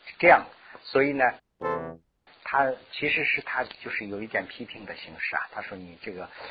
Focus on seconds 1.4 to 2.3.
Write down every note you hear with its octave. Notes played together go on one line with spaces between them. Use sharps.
E2 C3 E3 A4 C5